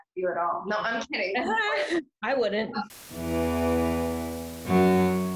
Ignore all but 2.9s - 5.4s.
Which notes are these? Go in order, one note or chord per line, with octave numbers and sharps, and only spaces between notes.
E2 E3
F#2 F#3